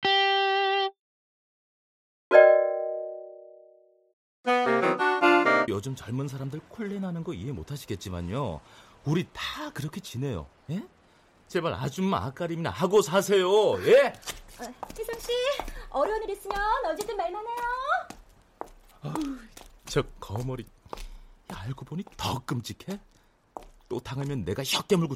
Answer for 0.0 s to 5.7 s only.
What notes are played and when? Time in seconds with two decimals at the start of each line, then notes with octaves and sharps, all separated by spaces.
0.05 G4
2.31 F#4 A#4 B4 D5 D#5 G5
4.47 B3
4.66 C3 A#3
4.82 D#3 E3 F#3 B3 C4
4.99 D4 F#4
5.22 F3 D4 F4
5.45 A2 C3 A#3 D4 D#4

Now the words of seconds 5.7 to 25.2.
요즘 젊은 사람들 콜레 나는 거 이해 못 하시겠지만요. 우리 다 그렇게 지내요. 예? 제발 아줌마 아까림이나 하고 사세요. 예? 어, 혜성 씨, 어려운 일 있으면 언제든 말만 해요. 저 거머리 알고 보니 더 끔찍해. 또 당하면 내가 혀 깨물고